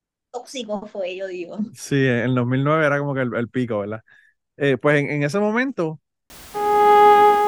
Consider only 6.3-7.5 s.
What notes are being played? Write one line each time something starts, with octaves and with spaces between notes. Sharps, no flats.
G#4